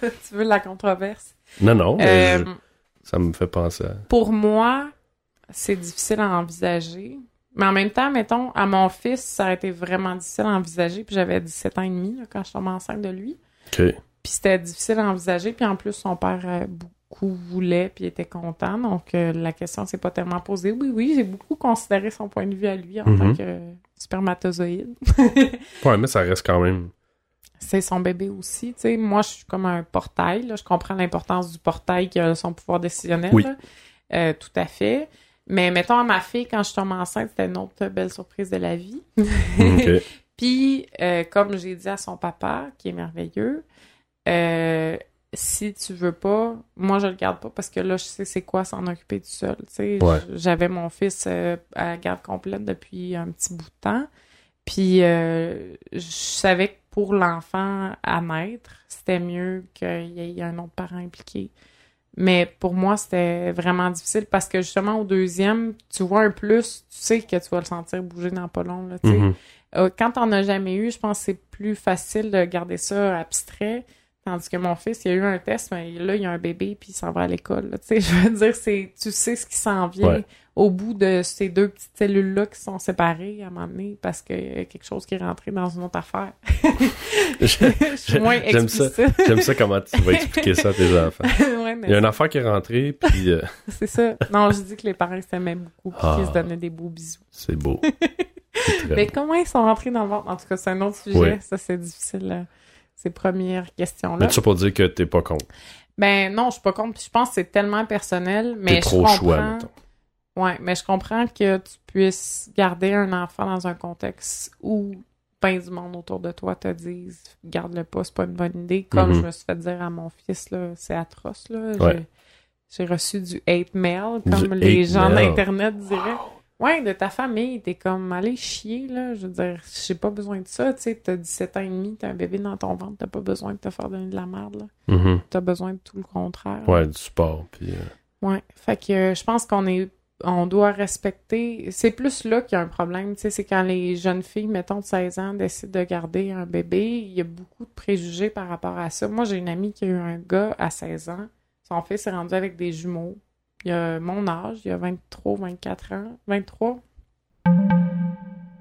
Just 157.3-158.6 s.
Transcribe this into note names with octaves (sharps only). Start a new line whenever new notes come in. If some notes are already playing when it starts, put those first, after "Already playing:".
F3
G3
F3